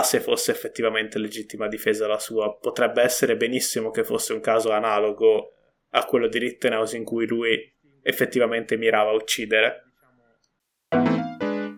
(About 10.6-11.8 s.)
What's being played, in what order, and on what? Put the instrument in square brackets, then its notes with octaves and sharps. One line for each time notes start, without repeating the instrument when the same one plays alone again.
[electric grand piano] G#2 E3 [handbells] B3 B4 E5
[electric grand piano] E3 A3 C4 [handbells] D#4
[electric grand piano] F5
G#3 D4 B4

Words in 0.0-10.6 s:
se fosse effettivamente legittima difesa la sua, potrebbe essere benissimo che fosse un caso analogo a quello di Rittenhouse in cui lui effettivamente mirava a uccidere.